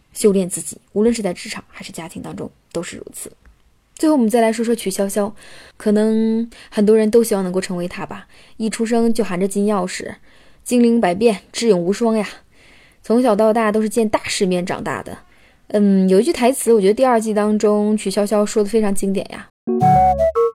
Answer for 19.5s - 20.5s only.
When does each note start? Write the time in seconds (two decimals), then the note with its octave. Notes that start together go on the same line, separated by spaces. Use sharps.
19.67 A#3 F#4
19.81 A#2 D3 F#3 F#5
19.94 C#2 C#5
20.19 E5
20.35 A#4 C#6 E6